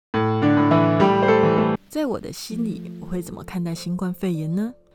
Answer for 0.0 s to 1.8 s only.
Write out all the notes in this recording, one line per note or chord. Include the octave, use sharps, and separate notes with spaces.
A2
D3 D4
A2
E3 E4
A2 G3 G4
C5
A3 A4
E3
A3 A4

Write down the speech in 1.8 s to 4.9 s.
在我的心里，我会怎么看待新冠肺炎呢？